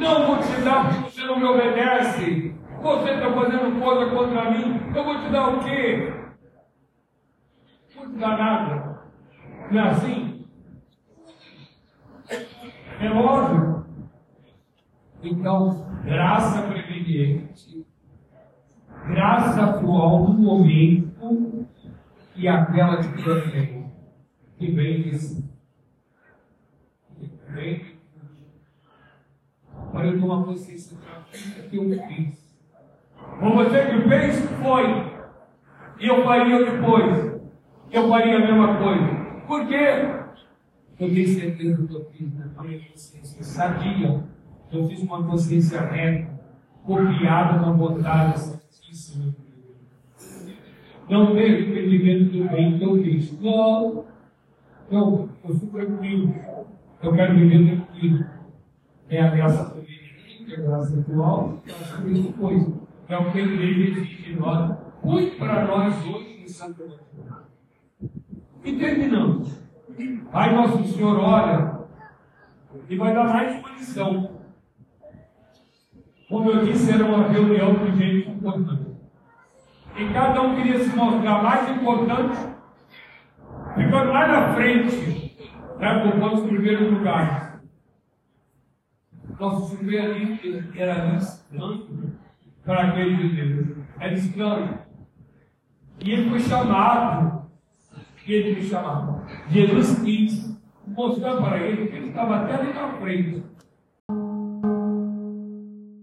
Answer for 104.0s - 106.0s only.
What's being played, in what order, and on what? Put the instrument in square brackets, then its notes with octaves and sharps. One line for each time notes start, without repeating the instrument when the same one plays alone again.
[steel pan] G#3
G#3